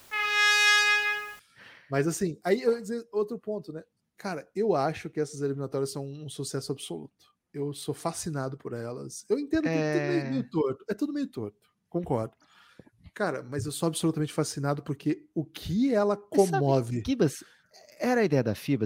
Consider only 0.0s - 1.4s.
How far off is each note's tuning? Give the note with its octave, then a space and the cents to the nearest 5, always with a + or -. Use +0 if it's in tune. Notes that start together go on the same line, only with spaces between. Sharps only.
G#4 +5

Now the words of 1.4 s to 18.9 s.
Mas assim, aí eu ia dizer outro ponto, né? Cara, eu acho que essas eliminatórias são um sucesso absoluto eu sou fascinado por elas. Eu entendo que é, tudo meio, meio torto. É tudo meio torto, concordo. Cara, mas eu sou absolutamente fascinado porque o que ela comove. Kibas, era a ideia da FIBA?